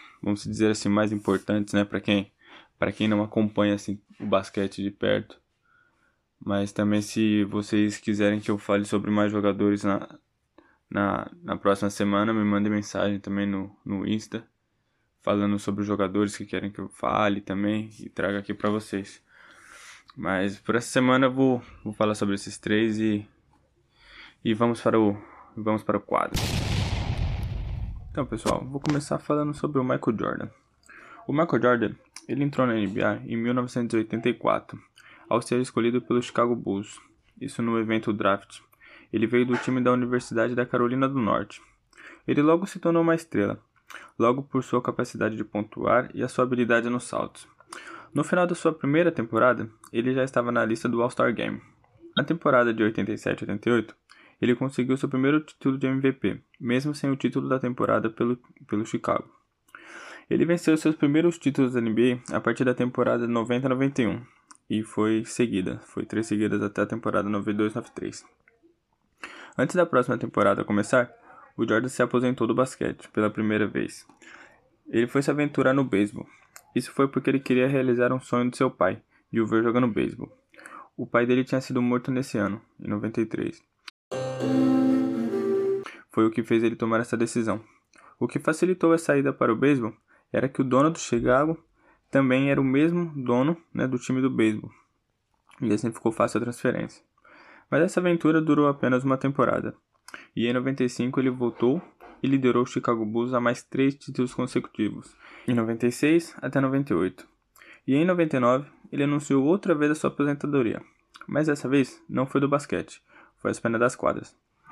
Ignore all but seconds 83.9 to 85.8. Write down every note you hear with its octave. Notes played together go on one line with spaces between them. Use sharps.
G2 C3
C2 A2 C4
A#3
G4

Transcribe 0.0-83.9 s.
vamos dizer assim, mais importantes, né, para quem para quem não acompanha assim o basquete de perto. Mas também se vocês quiserem que eu fale sobre mais jogadores na, na, na próxima semana, me mandem mensagem também no, no Insta, falando sobre os jogadores que querem que eu fale também e traga aqui para vocês. Mas por essa semana eu vou, vou falar sobre esses três e, e vamos para o vamos para o quadro. Então, pessoal, vou começar falando sobre o Michael Jordan. O Michael Jordan, ele entrou na NBA em 1984, ao ser escolhido pelo Chicago Bulls, isso no evento draft. Ele veio do time da Universidade da Carolina do Norte. Ele logo se tornou uma estrela, logo por sua capacidade de pontuar e a sua habilidade nos saltos. No final da sua primeira temporada, ele já estava na lista do All-Star Game. Na temporada de 87-88, ele conseguiu seu primeiro título de MVP, mesmo sem o título da temporada pelo, pelo Chicago. Ele venceu seus primeiros títulos da NBA a partir da temporada 90-91 e foi seguida, foi três seguidas até a temporada 92-93. Antes da próxima temporada começar, o Jordan se aposentou do basquete pela primeira vez. Ele foi se aventurar no beisebol. Isso foi porque ele queria realizar um sonho de seu pai, de o ver jogando beisebol. O pai dele tinha sido morto nesse ano, em 93